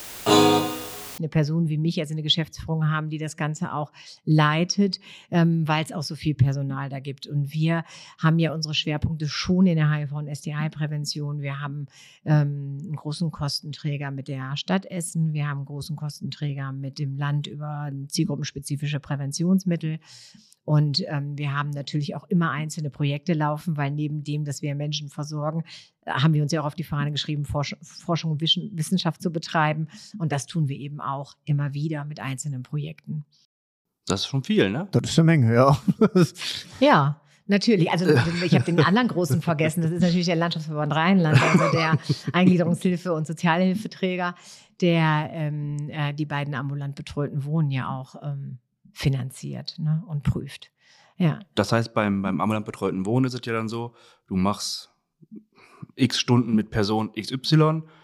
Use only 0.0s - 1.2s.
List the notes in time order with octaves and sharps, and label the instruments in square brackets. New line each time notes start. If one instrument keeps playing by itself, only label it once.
[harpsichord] G#2 D#3 G#3 B3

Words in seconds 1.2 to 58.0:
eine Person wie mich, also eine Geschäftsführung haben, die das Ganze auch leitet, ähm, weil es auch so viel Personal da gibt. Und wir haben ja unsere Schwerpunkte schon in der HIV- und STI-Prävention. Wir haben ähm, einen großen Kostenträger mit der Stadt Essen. Wir haben einen großen Kostenträger mit dem Land über zielgruppenspezifische Präventionsmittel. Und ähm, wir haben natürlich auch immer einzelne Projekte laufen, weil neben dem, dass wir Menschen versorgen, äh, haben wir uns ja auch auf die Fahne geschrieben, Forsch Forschung und Wissenschaft zu betreiben. Und das tun wir eben auch immer wieder mit einzelnen Projekten. Das ist schon viel, ne? Das ist eine Menge, ja. ja. Natürlich, also ich habe den anderen großen vergessen. Das ist natürlich der Landschaftsverband Rheinland, also der Eingliederungshilfe und Sozialhilfeträger, der ähm, äh, die beiden ambulant betreuten Wohnen ja auch ähm, finanziert ne, und prüft. Ja. Das heißt, beim, beim ambulant betreuten Wohnen ist es ja dann so, du machst x Stunden mit Person XY,